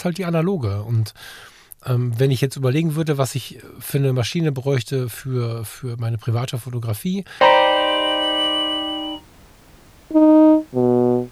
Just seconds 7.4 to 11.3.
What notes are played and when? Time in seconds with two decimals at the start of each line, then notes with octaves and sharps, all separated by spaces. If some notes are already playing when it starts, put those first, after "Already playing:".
7.41 D#4 G4 C5 D5 G5 A#5 B5 F#7
10.13 D#4
10.74 B2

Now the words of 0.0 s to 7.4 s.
halt die analoge. Und ähm, wenn ich jetzt überlegen würde, was ich für eine Maschine bräuchte für, für meine private Fotografie,